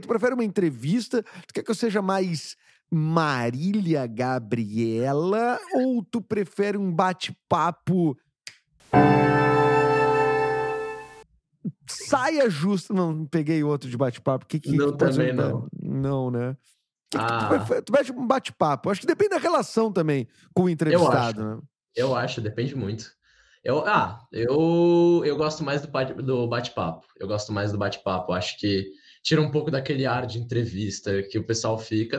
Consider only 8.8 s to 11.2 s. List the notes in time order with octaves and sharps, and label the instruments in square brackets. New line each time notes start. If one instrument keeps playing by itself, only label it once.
[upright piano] C2 D3 [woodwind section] C4 A4 A5